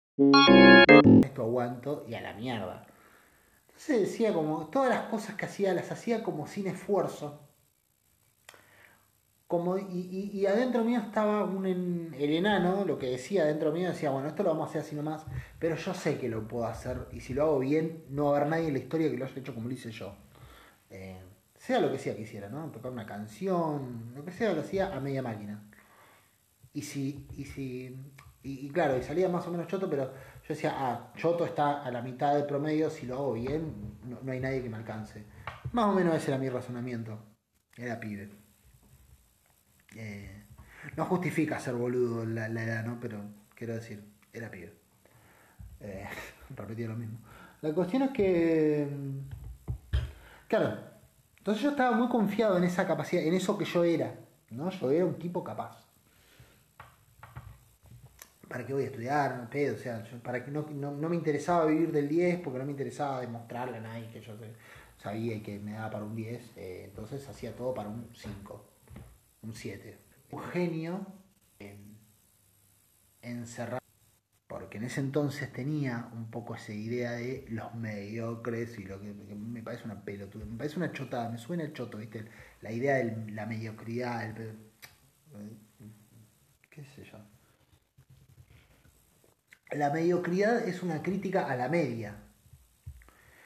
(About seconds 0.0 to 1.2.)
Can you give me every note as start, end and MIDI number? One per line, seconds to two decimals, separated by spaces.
0.19 0.40 49
0.34 0.47 80
0.34 0.47 85
0.34 0.47 89
0.47 0.76 36
0.47 0.84 65
0.47 0.84 73
0.47 0.84 80
0.89 0.98 50
0.89 1.00 58
0.89 1.00 68
0.89 1.00 72
1.04 1.20 29
1.04 1.18 45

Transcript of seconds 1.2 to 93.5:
esto aguanto, y a la mierda. Entonces decía como, todas las cosas que hacía las hacía como sin esfuerzo como, y, y, adentro mío estaba un el enano, lo que decía adentro mío decía, bueno, esto lo vamos a hacer así nomás, pero yo sé que lo puedo hacer y si lo hago bien, no va a haber nadie en la historia que lo haya hecho como lo hice yo. Eh, sea lo que sea que hiciera, ¿no? Tocar una canción, lo que sea, lo hacía a media máquina. Y si, y si, y, claro, y salía más o menos choto, pero yo decía, ah, choto está a la mitad del promedio, si lo hago bien, no, no hay nadie que me alcance. Más o menos ese era mi razonamiento. Era pibe. Eh, no justifica ser boludo la, edad, ¿no? Pero quiero decir, era pibe. Eh, repetía lo mismo. La cuestión es que. Mm, claro. Entonces yo estaba muy confiado en esa capacidad, en eso que yo era. ¿no? Yo era un tipo capaz. ¿Para qué voy a estudiar? Pedo, o sea, para que no, me interesaba vivir del 10 porque no me interesaba demostrarle a nadie que yo sabía y que me daba para un 10. Eh, entonces hacía todo para un 5 un 7. Un genio encerrado, porque en ese entonces tenía un poco esa idea de los mediocres y lo que, me parece una pelotuda, me parece una chotada, me suena el choto, ¿viste? La idea de la mediocridad, el, qué sé yo. La mediocridad es una crítica a la media.